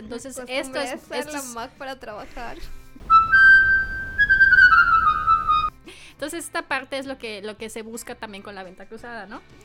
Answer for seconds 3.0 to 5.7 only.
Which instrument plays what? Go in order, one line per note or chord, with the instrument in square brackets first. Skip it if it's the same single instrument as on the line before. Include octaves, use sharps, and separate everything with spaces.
[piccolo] E6
G6
G#6
G6
G6
F#6
G6
F#6
E6
F6
E6
D#6
E6
D#6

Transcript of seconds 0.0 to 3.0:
Entonces, pues, esto es. Esto la Mac para trabajar.